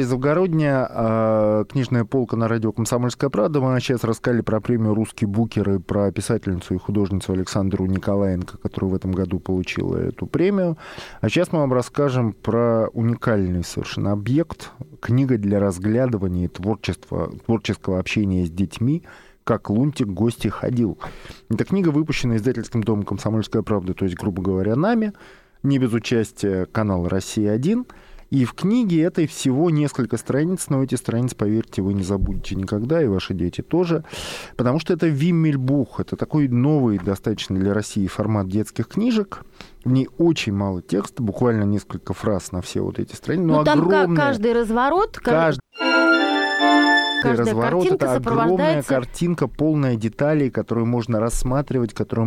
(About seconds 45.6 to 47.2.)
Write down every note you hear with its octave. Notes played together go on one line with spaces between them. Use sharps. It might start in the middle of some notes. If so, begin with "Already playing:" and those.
C4 E4 A4 F6
D4 G4 A6
D4 F4 A4